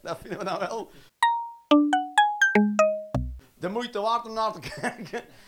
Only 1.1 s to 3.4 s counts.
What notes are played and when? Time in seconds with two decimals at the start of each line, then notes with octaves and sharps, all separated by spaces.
1.23 A#5
1.71 D4
1.93 F#5
2.18 G#5
2.41 G6
2.55 G#3
2.79 D#5
3.15 B1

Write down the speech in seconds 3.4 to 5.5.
de moeite waard om naar te kijken.